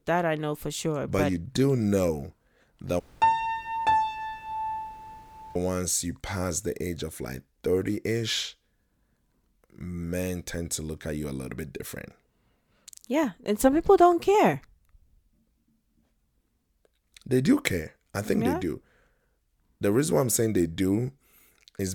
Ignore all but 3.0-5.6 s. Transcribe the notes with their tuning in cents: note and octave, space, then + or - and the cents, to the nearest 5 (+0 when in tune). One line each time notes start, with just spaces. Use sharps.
A5 +40
A5 -10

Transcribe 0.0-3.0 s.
That I know for sure. But, But, you do know that